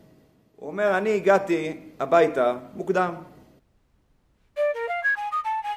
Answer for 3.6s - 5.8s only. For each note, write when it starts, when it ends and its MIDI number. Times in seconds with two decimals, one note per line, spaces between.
4.57 4.71 74
4.74 4.88 70
4.88 5.02 77
5.03 5.14 92
5.16 5.28 80
5.32 5.40 87
5.44 5.62 81
5.63 5.71 80